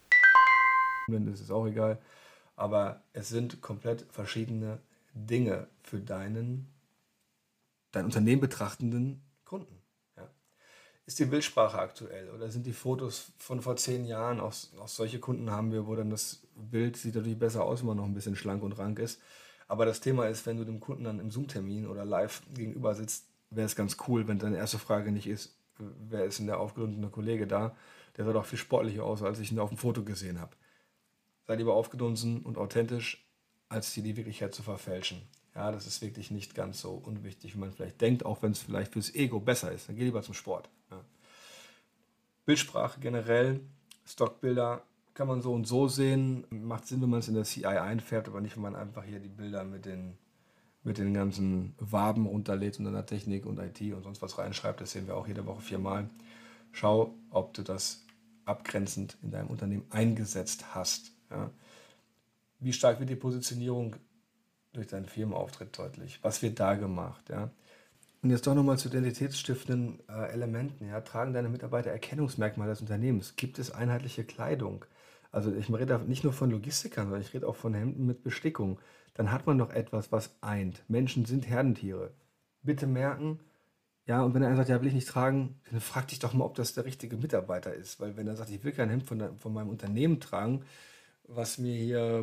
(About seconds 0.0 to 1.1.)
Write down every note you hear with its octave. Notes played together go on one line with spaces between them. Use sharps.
B6
G6
C6
C7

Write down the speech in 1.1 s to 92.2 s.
blendet, ist es auch egal. Aber es sind komplett verschiedene Dinge für deinen, dein Unternehmen betrachtenden Kunden. Ist die Bildsprache aktuell oder sind die Fotos von vor zehn Jahren, auch, auch solche Kunden haben wir, wo dann das Bild sieht natürlich besser aus, wenn man noch ein bisschen schlank und rank ist. Aber das Thema ist, wenn du dem Kunden dann im Zoom-Termin oder live gegenüber sitzt, wäre es ganz cool, wenn deine erste Frage nicht ist, wer ist denn der aufgedunstene Kollege da? Der sah doch viel sportlicher aus, als ich ihn auf dem Foto gesehen habe. Sei lieber aufgedunsen und authentisch, als dir die Wirklichkeit zu verfälschen. Ja, das ist wirklich nicht ganz so unwichtig, wie man vielleicht denkt, auch wenn es vielleicht fürs Ego besser ist. Dann geh lieber zum Sport. Ja. Bildsprache generell, Stockbilder kann man so und so sehen. Macht Sinn, wenn man es in der CI einfärbt, aber nicht, wenn man einfach hier die Bilder mit den, mit den ganzen Waben runterlädt und dann der Technik und IT und sonst was reinschreibt. Das sehen wir auch jede Woche viermal. Schau, ob du das abgrenzend in deinem Unternehmen eingesetzt hast. Ja. Wie stark wird die Positionierung durch deinen Firmenauftritt deutlich? Was wird da gemacht? Ja? Und jetzt doch nochmal zu identitätsstiftenden äh, Elementen. Ja? Tragen deine Mitarbeiter Erkennungsmerkmale des Unternehmens? Gibt es einheitliche Kleidung? Also ich rede nicht nur von Logistikern, sondern ich rede auch von Hemden mit Bestickung. Dann hat man doch etwas, was eint. Menschen sind Herdentiere. Bitte merken, ja, und wenn er sagt, ja, will ich nicht tragen, dann frag dich doch mal, ob das der richtige Mitarbeiter ist. Weil wenn er sagt, ich will kein Hemd von, von meinem Unternehmen tragen, was mir hier